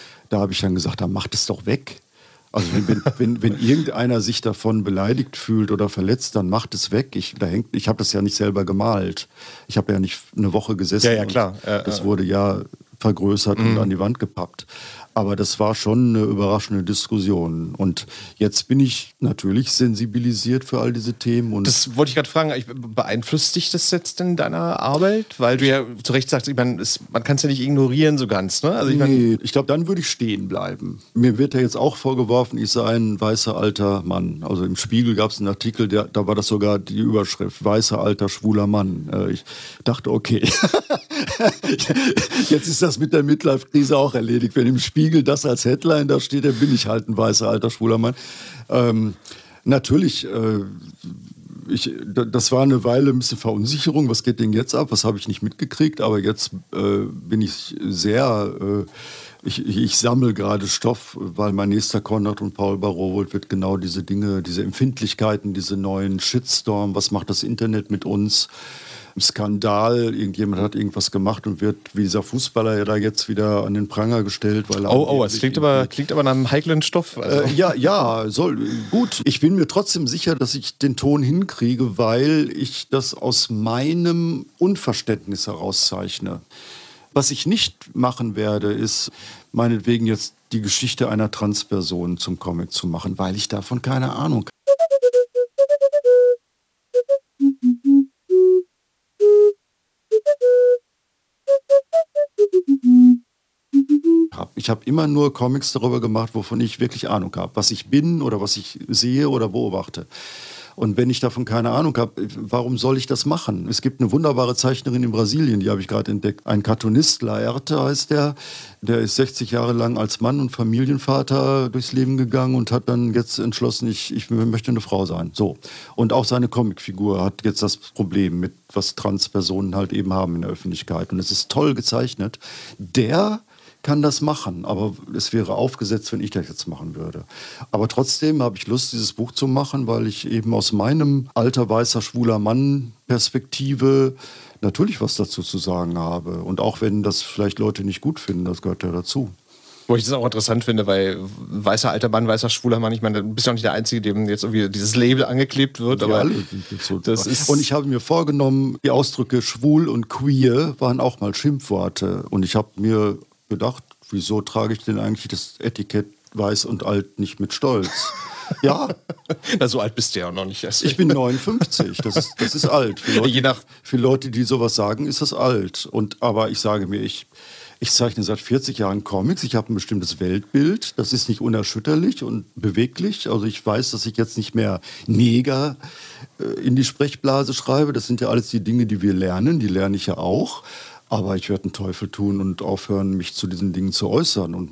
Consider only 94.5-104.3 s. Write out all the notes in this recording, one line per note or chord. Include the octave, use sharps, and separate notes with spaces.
C#5
E5
C#5
B4
B4
B4
C#5
D5
C#5
D5
B4
B4
C#5
C#4
B3
C#4
F#4
G#4
A4
D5
B4
C#5
C#5
E5
D5
G#4
F#4
C#4
B3
C#4
D4
E4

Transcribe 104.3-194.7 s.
habe. Ich habe immer nur Comics darüber gemacht, wovon ich wirklich Ahnung habe, was ich bin oder was ich sehe oder beobachte. Und wenn ich davon keine Ahnung habe, warum soll ich das machen? Es gibt eine wunderbare Zeichnerin in Brasilien, die habe ich gerade entdeckt. Ein Cartoonist, Laerte heißt der. Der ist 60 Jahre lang als Mann und Familienvater durchs Leben gegangen und hat dann jetzt entschlossen, ich, ich möchte eine Frau sein. So. Und auch seine Comicfigur hat jetzt das Problem mit, was Transpersonen halt eben haben in der Öffentlichkeit. Und es ist toll gezeichnet. Der kann das machen, aber es wäre aufgesetzt, wenn ich das jetzt machen würde. Aber trotzdem habe ich Lust, dieses Buch zu machen, weil ich eben aus meinem alter weißer schwuler Mann Perspektive natürlich was dazu zu sagen habe. Und auch wenn das vielleicht Leute nicht gut finden, das gehört ja dazu. Wo ich das auch interessant finde, weil weißer alter Mann, weißer schwuler Mann, ich meine, du bist ja auch nicht der Einzige, dem jetzt irgendwie dieses Label angeklebt wird. aber alle so das ist und ich habe mir vorgenommen, die Ausdrücke schwul und queer waren auch mal Schimpfworte. Und ich habe mir gedacht, wieso trage ich denn eigentlich das Etikett weiß und alt nicht mit Stolz? Ja. Na, so alt bist du ja auch noch nicht. Ich bin 59, das ist, das ist alt. Für Leute, Je nach für Leute, die sowas sagen, ist das alt. Und, aber ich sage mir, ich, Ich zeichne seit 40 Jahren Comics. Ich habe ein bestimmtes Weltbild. Das ist nicht unerschütterlich und beweglich. Also ich weiß, dass ich jetzt nicht mehr Neger äh, in die Sprechblase schreibe. Das sind ja alles die Dinge, die wir lernen. Die lerne ich ja auch. Aber ich werde einen Teufel tun und aufhören, mich zu diesen Dingen zu äußern und